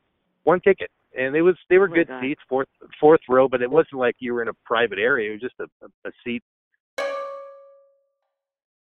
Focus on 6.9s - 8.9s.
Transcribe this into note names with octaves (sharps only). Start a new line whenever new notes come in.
C#5 D5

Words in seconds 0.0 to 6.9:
one ticket, and it was they were Oh good God. seats, fourth fourth row, but it wasn't like you were in a private area. It was just a, a seat